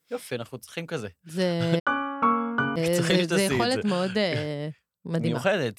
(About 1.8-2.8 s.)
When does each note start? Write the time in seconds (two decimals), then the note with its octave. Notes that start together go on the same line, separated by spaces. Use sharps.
1.87 C#4 D6 F#6
2.22 A#3 C#6 E6
2.58 C#3 D6 F#6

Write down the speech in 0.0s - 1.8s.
יופי, אנחנו צריכים כזה. זה,